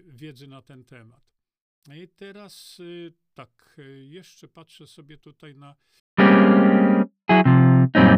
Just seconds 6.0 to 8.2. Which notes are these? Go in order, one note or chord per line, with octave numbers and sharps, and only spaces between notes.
G3 G#3 A#3 C4 C#4 G4
F#3 E4 G#4
C3 F3
F#2 A#2 G3 C4 C#4 D#4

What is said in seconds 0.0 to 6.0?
wiedzy na ten temat. I teraz y, tak, y, jeszcze patrzę sobie tutaj na.